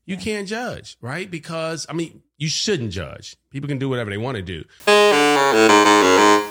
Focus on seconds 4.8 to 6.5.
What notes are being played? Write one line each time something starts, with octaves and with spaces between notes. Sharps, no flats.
G#3
D3
C#3
A2
G#2
G#2
F#2
G#2